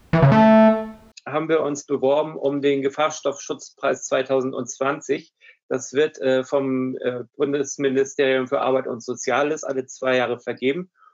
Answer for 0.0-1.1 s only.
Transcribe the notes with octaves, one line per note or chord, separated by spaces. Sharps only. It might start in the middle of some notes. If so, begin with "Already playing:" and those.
E3
C#3
A3